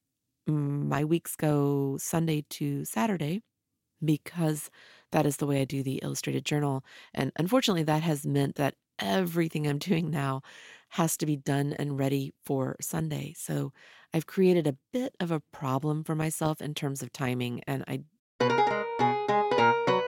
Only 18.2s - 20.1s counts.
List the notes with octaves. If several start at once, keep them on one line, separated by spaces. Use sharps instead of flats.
B2 B4
A#4
G#4
G#3 A#4
B2 G#4
G#3 G#4
B4
A#2 A#4
F#3 B4